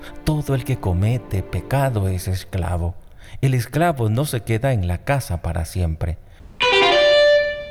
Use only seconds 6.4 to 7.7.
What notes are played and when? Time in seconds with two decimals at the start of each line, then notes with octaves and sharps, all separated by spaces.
6.63 B4
6.73 G4
6.83 F4
6.92 D5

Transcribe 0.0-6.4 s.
todo el que comete pecado es esclavo. El esclavo no se queda en la casa para siempre,